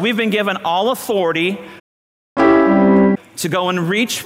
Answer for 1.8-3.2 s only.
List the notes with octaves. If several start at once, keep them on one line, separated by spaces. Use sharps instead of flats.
C#4 E4 G4
G3 C4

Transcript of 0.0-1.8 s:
we've been given all authority